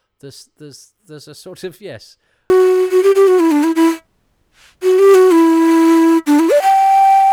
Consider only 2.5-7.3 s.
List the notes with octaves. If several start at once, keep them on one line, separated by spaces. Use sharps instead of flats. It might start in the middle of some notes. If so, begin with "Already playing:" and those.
Already playing: F#4
F#4
G4
G4
F#4
E4
D4
E4
E4
F#4
G4
F#4
E4
D4
E4
D5
G5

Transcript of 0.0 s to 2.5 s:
there's there's there's a sort of yes,